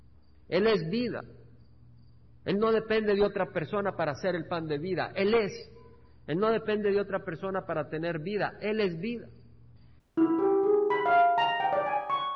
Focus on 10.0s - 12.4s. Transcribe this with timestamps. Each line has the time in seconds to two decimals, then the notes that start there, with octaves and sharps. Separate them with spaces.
10.17 E4
10.39 G4
10.63 G#4
10.90 B5
11.06 F5
11.38 A#5
11.60 G5
11.73 D5
11.86 G#5
12.10 C#6